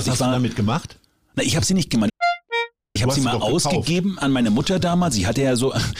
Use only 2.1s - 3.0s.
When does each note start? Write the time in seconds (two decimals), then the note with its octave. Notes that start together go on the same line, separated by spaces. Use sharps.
2.22 F5
2.52 A#4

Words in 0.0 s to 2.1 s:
Was ich hast du damit gemacht? Na, ich habe sie nicht gemacht.